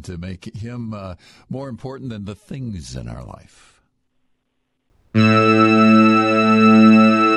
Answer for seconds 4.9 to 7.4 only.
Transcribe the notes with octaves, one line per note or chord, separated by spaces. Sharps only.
A2 E6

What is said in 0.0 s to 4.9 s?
to make Him uh, more important than the things in our life.